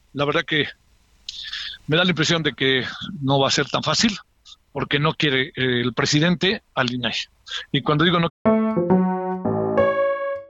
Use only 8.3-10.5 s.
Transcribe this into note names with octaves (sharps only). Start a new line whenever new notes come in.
A3
F3
F#3
A1
C#5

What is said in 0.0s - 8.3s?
La verdad que me da la impresión de que no va a ser tan fácil porque no quiere eh, el presidente al INAI. Y cuando digo no